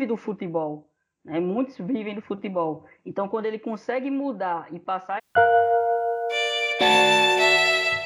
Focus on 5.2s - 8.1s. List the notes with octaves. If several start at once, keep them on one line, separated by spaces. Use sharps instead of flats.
A#4 F5 F#6
D5
F#4 D5 F#5 A5
E5